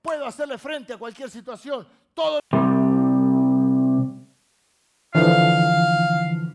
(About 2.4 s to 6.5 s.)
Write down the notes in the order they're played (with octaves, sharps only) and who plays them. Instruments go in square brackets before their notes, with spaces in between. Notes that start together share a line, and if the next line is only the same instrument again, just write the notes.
[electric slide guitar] C3 G3
[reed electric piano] D3 E3 F3 [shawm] F5